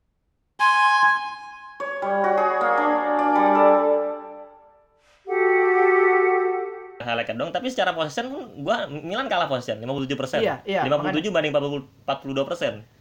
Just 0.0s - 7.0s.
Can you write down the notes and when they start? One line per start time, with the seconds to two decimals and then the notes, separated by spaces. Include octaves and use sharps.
0.60 G#5 C6
1.80 C#5
2.02 G3
2.24 F#4
2.37 G#4
2.61 A#3
2.78 D4
3.19 D5
3.35 G3
3.55 A4
5.27 F#4 G4 A4 F#5